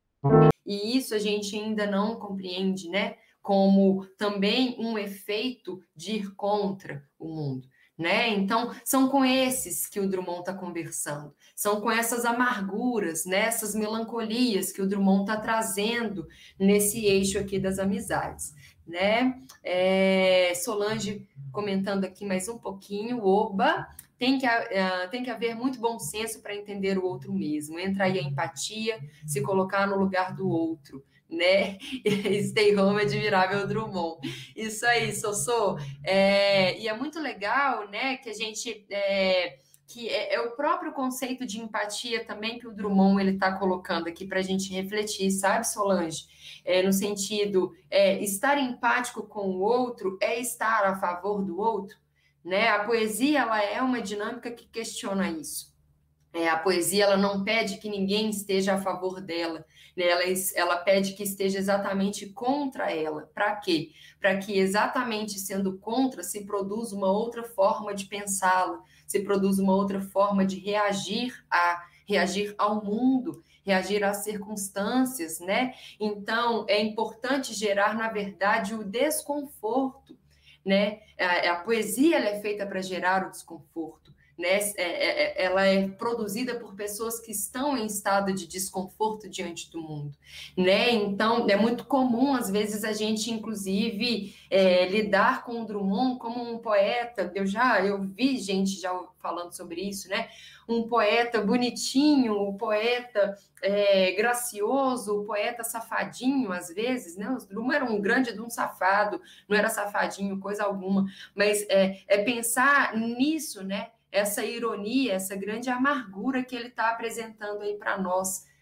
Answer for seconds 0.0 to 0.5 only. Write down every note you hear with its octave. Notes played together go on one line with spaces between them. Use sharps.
C#3
D#3 A3 C4 F4 A4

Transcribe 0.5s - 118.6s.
E isso a gente ainda não compreende, né? Como também um efeito de ir contra o mundo. Né? Então, são com esses que o Drummond está conversando, são com essas amarguras, né? essas melancolias que o Drummond está trazendo nesse eixo aqui das amizades. Né? É, Solange comentando aqui mais um pouquinho, oba, tem que, uh, tem que haver muito bom senso para entender o outro mesmo. Entra aí a empatia, se colocar no lugar do outro, né? Stay home admirável Drummond. Isso aí, Sossô. É, e é muito legal, né, que a gente. É, que é, é, o próprio conceito de empatia também que o Drummond ele está colocando aqui para a gente refletir, sabe, Solange? É, no sentido, é, estar empático com o outro é estar a favor do outro, né? A poesia ela é uma dinâmica que questiona isso é, a poesia ela não pede que ninguém esteja a favor dela? Ela, ela pede que esteja exatamente contra ela. Para quê? Para que exatamente sendo contra se produza uma outra forma de pensá-la, se produza uma outra forma de reagir a reagir ao mundo, reagir às circunstâncias, né? Então é importante gerar, na verdade, o desconforto, né? A, a poesia é feita para gerar o desconforto né, é, é, é, ela é produzida por pessoas que estão em estado de desconforto diante do mundo, né? Então é muito comum às vezes a gente, inclusive, é, lidar com o Drummond como um poeta. Eu já eu vi gente já falando sobre isso, né? Um poeta bonitinho, um poeta é, gracioso, um poeta safadinho, às vezes, né? O Drummond era um grande de um safado, não era safadinho, coisa alguma, mas é, é pensar nisso, né? Essa ironia, essa grande amargura que ele está apresentando aí para nós.